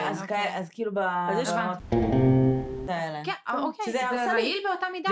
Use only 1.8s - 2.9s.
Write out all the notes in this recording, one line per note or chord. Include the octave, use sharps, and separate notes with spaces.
A#2
A2
C3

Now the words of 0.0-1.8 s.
אז אוקיי. כאילו ברמות.